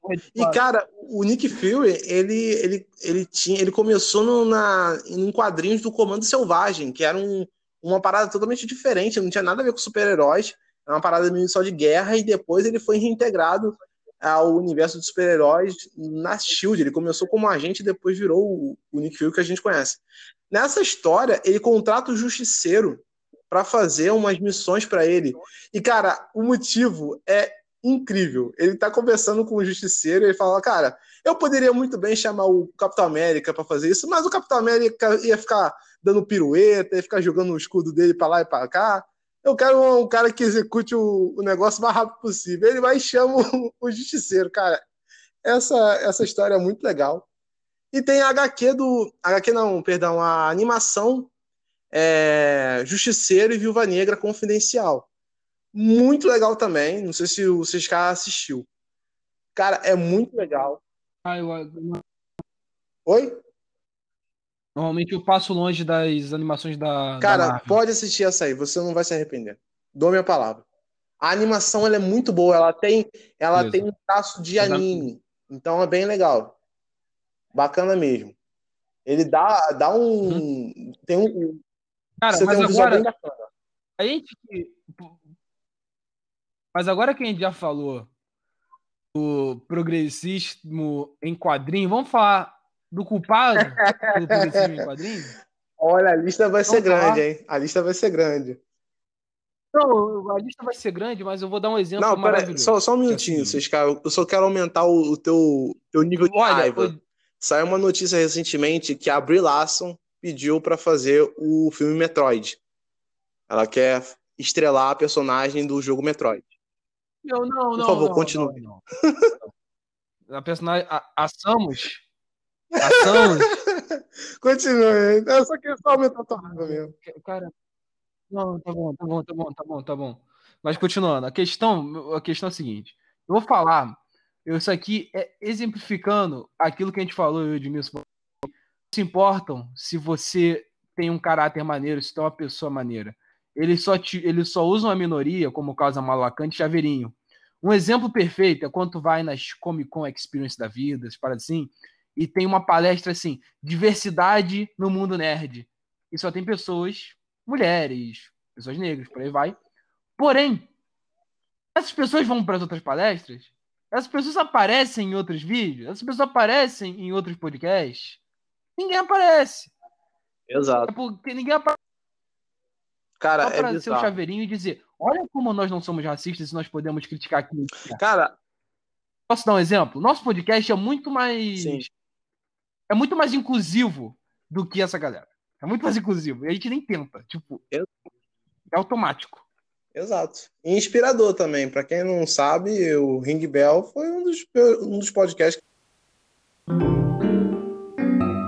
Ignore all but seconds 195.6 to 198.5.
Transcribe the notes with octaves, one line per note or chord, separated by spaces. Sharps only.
E3 F3 C4
A1 C3 D4 F4 G4 G5
G3 G#3 A#3 D#4 F4 A4
G4
F#3 B3 C#4
G2 F4 E5 D#6 E6